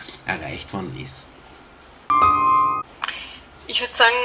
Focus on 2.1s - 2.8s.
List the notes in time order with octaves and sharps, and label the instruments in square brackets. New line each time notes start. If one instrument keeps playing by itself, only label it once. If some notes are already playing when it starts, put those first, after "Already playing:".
Already playing: [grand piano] C6 D6
D#6